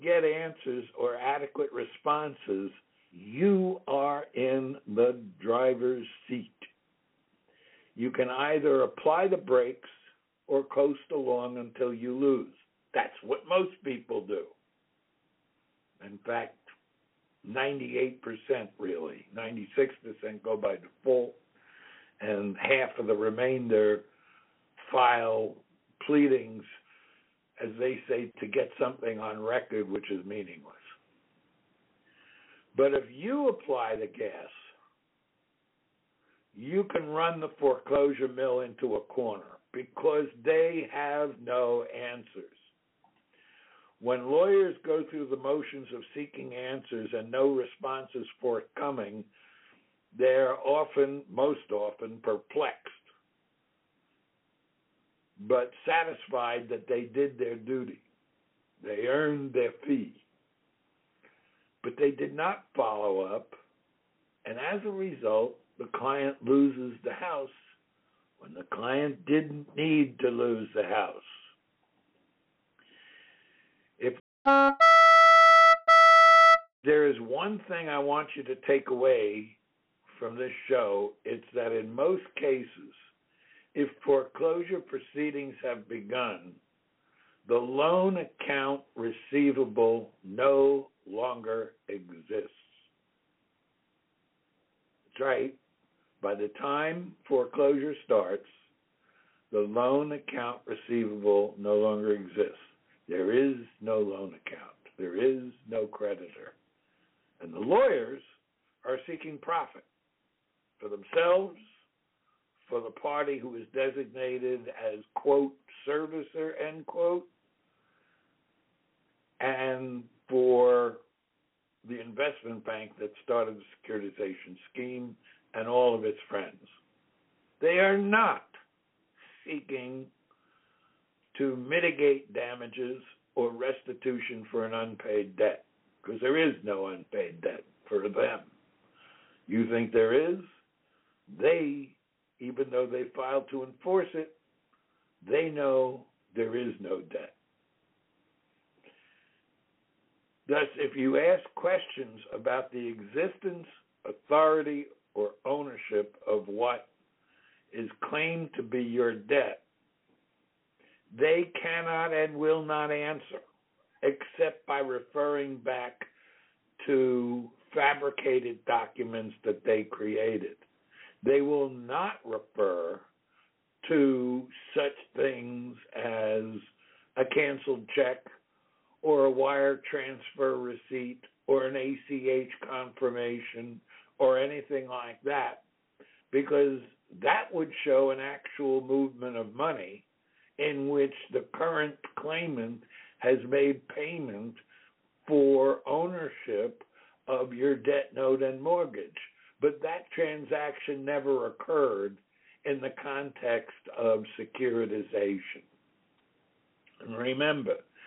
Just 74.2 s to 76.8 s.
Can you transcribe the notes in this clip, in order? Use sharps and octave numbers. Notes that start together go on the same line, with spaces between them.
C#4
E5
E5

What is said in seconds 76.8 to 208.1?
there is one thing I want you to take away from this show, it's that in most cases, if foreclosure proceedings have begun, the loan account receivable no longer exists. That's right. By the time foreclosure starts, the loan account receivable no longer exists. There is no loan account. There is no creditor. And the lawyers are seeking profit for themselves, for the party who is designated as, quote, servicer, end quote, and for the investment bank that started the securitization scheme and all of its friends. They are not seeking to mitigate damages or restitution for an unpaid debt because there is no unpaid debt for them. You think there is? They, even though they filed to enforce it, they know there is no debt. Thus, if you ask questions about the existence, authority, or ownership of what is claimed to be your debt, they cannot and will not answer except by referring back to fabricated documents that they created. They will not refer to such things as a canceled check or a wire transfer receipt or an ACH confirmation or anything like that because that would show an actual movement of money in which the current claimant has made payment for ownership of your debt note and mortgage. But that transaction never occurred in the context of securitization. And remember,